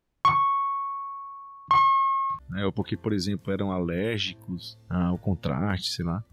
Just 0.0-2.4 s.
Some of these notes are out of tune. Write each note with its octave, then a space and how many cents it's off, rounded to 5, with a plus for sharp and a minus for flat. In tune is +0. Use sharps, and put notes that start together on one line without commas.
C#6 -5
C#6 -40